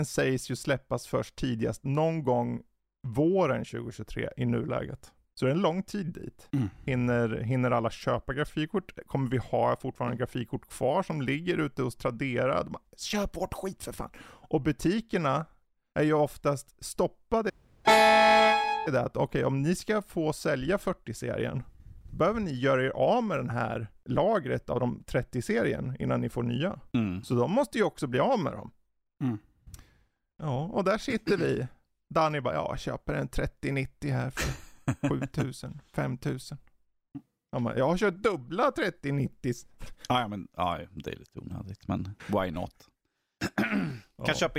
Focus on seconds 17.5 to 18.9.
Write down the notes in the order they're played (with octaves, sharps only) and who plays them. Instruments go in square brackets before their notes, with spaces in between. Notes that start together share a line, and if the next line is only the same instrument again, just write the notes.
[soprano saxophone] A3 [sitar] A4 [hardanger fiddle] G#5